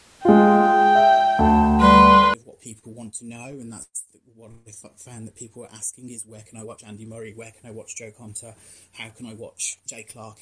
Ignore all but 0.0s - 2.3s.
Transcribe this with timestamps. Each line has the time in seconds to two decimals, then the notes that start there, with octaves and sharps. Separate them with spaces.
0.25 G#3 F4 G5
0.95 E5
1.39 D2 A5
1.81 G3 B4 C6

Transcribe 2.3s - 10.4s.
of what people want to know, and that's what I found that people were asking is where can I watch Andy Murray, where can I watch Jo Konta, how can I watch Jay Clarke